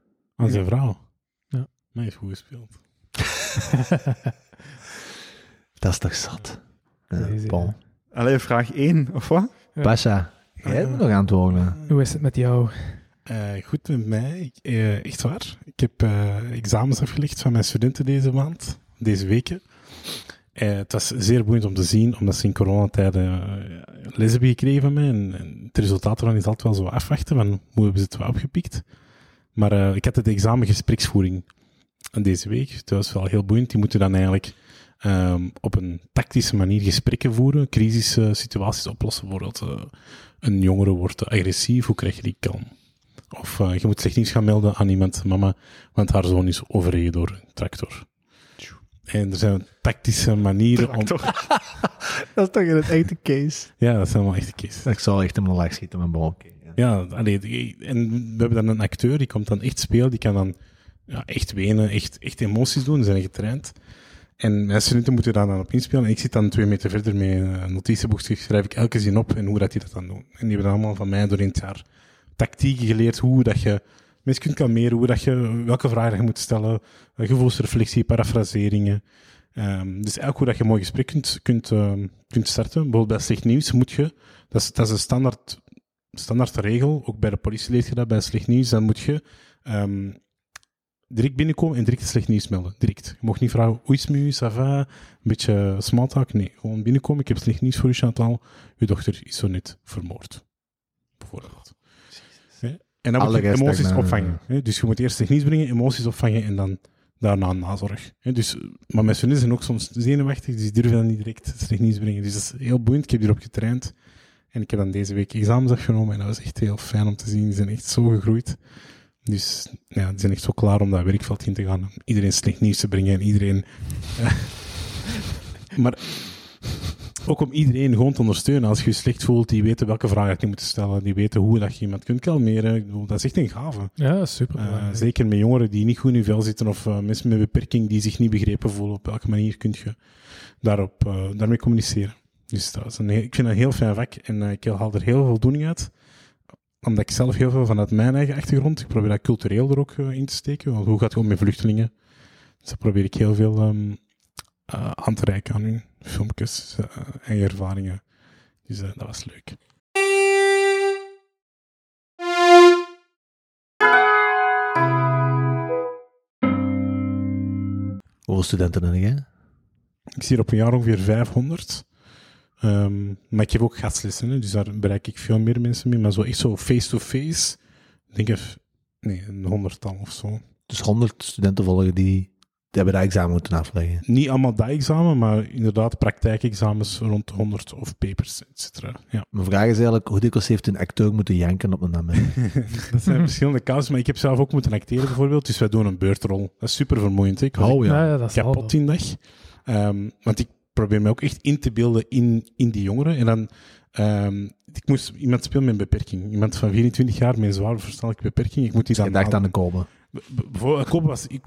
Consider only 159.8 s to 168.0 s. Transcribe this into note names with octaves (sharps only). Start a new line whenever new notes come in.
G4
F4
G#4 B4 F5 F6
F#5 D6
C6
C3 E4
B4
G2 C4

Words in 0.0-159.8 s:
Aan zijn vrouw. Ja. Nee, is goed gespeeld. Dat is toch zat? Ja. Alleen vraag 1, of wat? Pasha, jij moet nog antwoorden. Hoe is het met jou? Eh, goed met mij. Ik- eh, echt waar. Ik heb eh, examens afgelegd van mijn studenten deze maand, deze weken. Eh, het was zeer boeiend om te zien, omdat ze in coronatijden uh, les hebben gekregen van mij. En, en het resultaat ervan is altijd wel zo afwachten, van hoe hebben ze het wel opgepikt. Maar eh, ik had het examen gespreksvoering deze week. Dat was wel heel boeiend. Die moeten dan eigenlijk ehm, op een tactische manier gesprekken voeren, crisissituaties oplossen. Bijvoorbeeld, eh, een jongere wordt agressief, hoe krijg je die kalm? Of eh, je moet slecht nieuws gaan melden aan iemand, mama, want haar zoon is overreden door een tractor. En er zijn tactische manieren om... Dat is toch in het echte case? Ja, dat zijn wel echte cases. Ik zal echt in mijn lach schieten met mijn oké. Ja. Ja, allee, die- en we hebben dan een acteur, die komt dan echt spelen, die kan dan ja, echt wenen, echt, echt emoties doen, die zijn getraind. En mijn studenten moeten daar dan op inspelen. En ik zit dan twee meter verder met een notitieboekje, schrijf ik elke zin op en hoe dat die dat dan doen. En die hebben allemaal van mij door in het jaar tactieken geleerd, hoe dat je mensen kunt kalmeren, hoe dat je, welke vragen je moet stellen, eh, gevoelsreflectie, parafraseringen. Ehm, dus eigenlijk hoe dat je een mooi gesprek kunt, kunt, ehm, kunt starten. Bijvoorbeeld bij slecht nieuws moet je, dat is, dat is een standaard, standaard regel, ook bij de politie leert je dat, bij slecht nieuws, dan moet je ehm, direct binnenkomen en direct slecht nieuws melden. Direct. Je mag niet vragen, hoe is het met u, ça va, een beetje small talk. Nee, gewoon binnenkomen, ik heb slecht nieuws voor u, Chantal. Uw dochter is zo net vermoord. Bijvoorbeeld. Hè? En dan moet je emoties opvangen. hè. Dus je moet eerst slecht nieuws brengen, emoties opvangen en dan daarna nazorg. hè. Dus, maar mijn zijn ook soms zenuwachtig, dus die durven dan niet direct slecht nieuws brengen. Dus dat is heel boeiend, ik heb hierop getraind. En ik heb dan deze week examens afgenomen en dat was echt heel fijn om te zien. Die zijn echt zo gegroeid. Dus ja, die zijn echt zo klaar om dat werkveld in te gaan. Iedereen slecht nieuws te brengen en iedereen... maar ook om iedereen gewoon te ondersteunen. Als je je slecht voelt, die weten welke vragen je moet stellen. Die weten hoe dat je iemand kunt kalmeren. Dat is echt een gave. Ja, super. Eh, zeker met jongeren die niet goed in hun vel zitten of eh, mensen met beperking die zich niet begrepen voelen. Op welke manier kun je daarop, eh, daarmee communiceren? Dus dat is een, ik vind dat een heel fijn vak en eh, ik haal er heel veel voldoening uit. Omdat ik zelf heel veel vanuit mijn eigen achtergrond, ik probeer dat cultureel er ook eh, in te steken. Want hoe gaat het om met vluchtelingen? Dus daar probeer ik heel veel ehm, eh, aan te reiken aan hun filmpjes eh, en ervaringen. Dus dat was leuk.